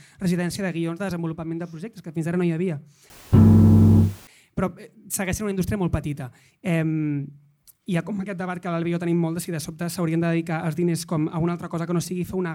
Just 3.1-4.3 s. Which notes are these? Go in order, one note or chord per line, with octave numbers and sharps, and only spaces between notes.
A1 G2 E3 A3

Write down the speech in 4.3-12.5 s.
Però eh, segueix sent una indústria molt petita. Eh, hi ha com aquest debat que l'Albi i jo tenim molt de si de sobte s'haurien de dedicar els diners com a una altra cosa que no sigui fer una